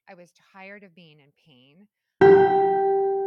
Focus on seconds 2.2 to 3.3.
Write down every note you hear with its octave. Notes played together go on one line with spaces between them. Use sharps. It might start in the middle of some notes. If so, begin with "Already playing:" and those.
G4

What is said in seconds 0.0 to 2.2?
I was tired of being in pain.